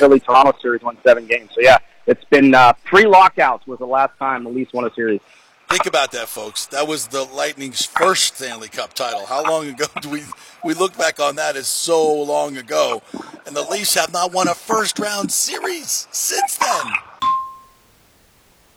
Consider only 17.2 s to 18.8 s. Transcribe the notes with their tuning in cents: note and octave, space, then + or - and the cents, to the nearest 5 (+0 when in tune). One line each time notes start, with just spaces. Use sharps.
C6 +20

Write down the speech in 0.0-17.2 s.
Philly Toronto series won seven games. So yeah, it's been uh, three lockouts was the last time the Leafs won a series. Think about that, folks. That was the Lightning's first Stanley Cup title. How long ago do we we look back on that as so long ago? And the Leafs have not won a first round series since then.